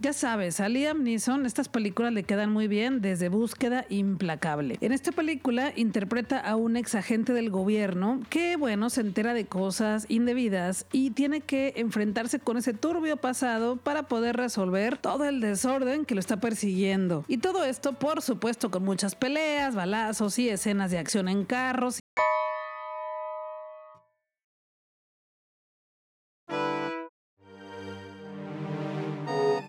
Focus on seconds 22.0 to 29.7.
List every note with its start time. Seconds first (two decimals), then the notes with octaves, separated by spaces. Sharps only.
22.17 D#5 A5 B5 C#6 A6 C#7
26.50 D3 G3 D4 E4 B4
27.37 G2 A#4 G6
28.14 D3 D#3 G3
29.27 C#3 B3 G#4 A5 A#5 D#7